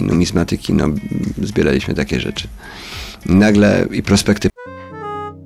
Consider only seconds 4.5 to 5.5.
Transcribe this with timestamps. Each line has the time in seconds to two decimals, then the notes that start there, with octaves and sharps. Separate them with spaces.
4.58 B4
4.65 F#2 C5
4.90 D#3 A4
5.02 G#4
5.13 F#2